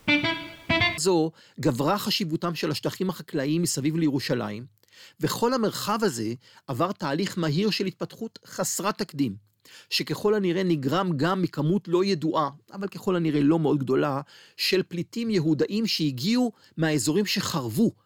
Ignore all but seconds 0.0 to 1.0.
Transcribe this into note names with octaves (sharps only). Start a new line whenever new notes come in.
D4
E4
E4
F4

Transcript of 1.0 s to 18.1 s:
זו גברה חשיבותם של השטחים החקלאיים מסביב לירושלים, וכל המרחב הזה עבר תהליך מהיר של התפתחות חסרת תקדים, שככל הנראה נגרם גם מכמות לא ידועה, אבל ככל הנראה לא מאוד גדולה, של פליטים יהודאים שהגיעו מהאזורים שחרבו